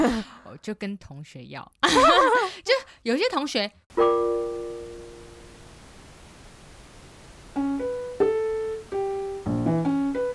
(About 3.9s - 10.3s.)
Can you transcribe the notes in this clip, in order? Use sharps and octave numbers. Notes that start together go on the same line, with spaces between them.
F4 A#4 D5 G5 D6
C#4
B4
A4
G4
A#1
E3
C#4
B4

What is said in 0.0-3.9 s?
我就跟同学要。就有些同学